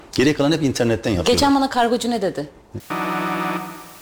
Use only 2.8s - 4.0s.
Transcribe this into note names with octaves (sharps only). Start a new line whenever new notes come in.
E3 F#3 D4 D#4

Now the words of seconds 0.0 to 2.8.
Geri kalan hep internetten yapıyorlar. Geçen bana kargocu ne dedi?